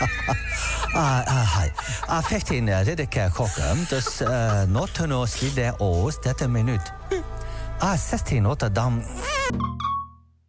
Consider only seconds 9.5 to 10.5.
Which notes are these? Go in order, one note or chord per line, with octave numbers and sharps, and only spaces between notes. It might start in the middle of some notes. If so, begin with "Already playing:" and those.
Already playing: E2 B2 G3 A#3
C6
C#6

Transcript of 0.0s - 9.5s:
ah, ah, hi. ah, 15 ridderkerk Hockum, dus eh, uh, Noord-Tunnel, Sliedrecht, Oost, 13 minuut. Ah, 16 Rotterdam.